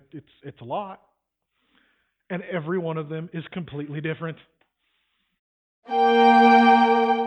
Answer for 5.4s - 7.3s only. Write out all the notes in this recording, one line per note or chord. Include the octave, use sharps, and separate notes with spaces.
A#3 G5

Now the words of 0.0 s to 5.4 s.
it's it's a lot. And every one of them is completely different.